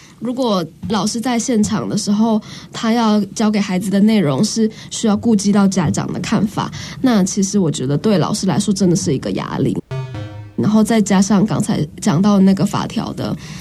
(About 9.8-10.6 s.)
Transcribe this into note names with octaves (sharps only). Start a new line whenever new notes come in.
C3
G#2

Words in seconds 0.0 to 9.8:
如果老师在现场的时候，他要教给孩子的内容是需要顾及到家长的看法，那其实我觉得对老师来说真的是一个压力。